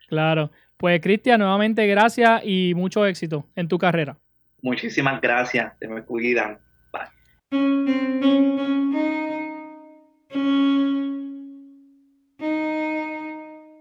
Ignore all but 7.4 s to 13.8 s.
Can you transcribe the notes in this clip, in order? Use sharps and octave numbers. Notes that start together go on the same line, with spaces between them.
C#4
C4
C#4
C#4
D#4
C#4
D#4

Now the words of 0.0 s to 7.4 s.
Claro. Pues Cristian, nuevamente gracias y mucho éxito en tu carrera. Muchísimas gracias, te me cuidan.